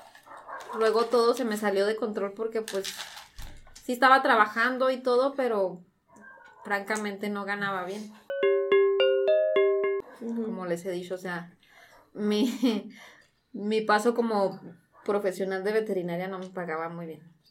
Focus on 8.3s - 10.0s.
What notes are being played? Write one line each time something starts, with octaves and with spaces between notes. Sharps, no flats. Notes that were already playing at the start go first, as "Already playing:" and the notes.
Already playing: C#5
G4
G4
C5
D#5
G4
G4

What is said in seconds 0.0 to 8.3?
Luego todo se me salió de control porque pues sí estaba trabajando y todo, pero francamente no ganaba bien.